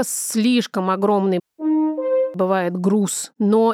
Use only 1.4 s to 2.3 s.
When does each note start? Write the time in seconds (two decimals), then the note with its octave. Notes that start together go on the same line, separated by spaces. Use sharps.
1.60 D#4
1.97 C5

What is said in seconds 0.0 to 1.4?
слишком огромный